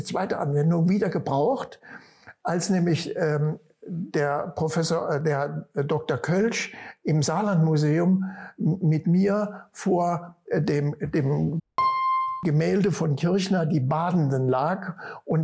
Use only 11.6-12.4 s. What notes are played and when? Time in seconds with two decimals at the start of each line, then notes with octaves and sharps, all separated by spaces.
11.78 C6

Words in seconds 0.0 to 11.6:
zweite Anwendung, wieder gebraucht, als nämlich ähm, der Professor, äh, der Dr. Kölsch im Saarlandmuseum mit mir vor äh, dem, dem